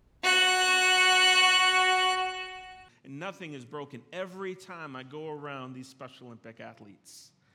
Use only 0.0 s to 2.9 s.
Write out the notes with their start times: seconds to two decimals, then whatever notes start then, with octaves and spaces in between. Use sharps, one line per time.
0.23 F#4 F#6